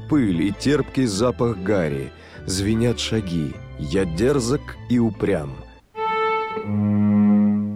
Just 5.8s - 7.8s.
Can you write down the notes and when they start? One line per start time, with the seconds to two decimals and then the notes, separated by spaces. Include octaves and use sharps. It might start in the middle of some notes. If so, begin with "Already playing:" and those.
5.97 A4
6.62 G#2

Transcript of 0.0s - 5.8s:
пыль, и терпкий запах гари, звенят шаги, я дерзок и упрям,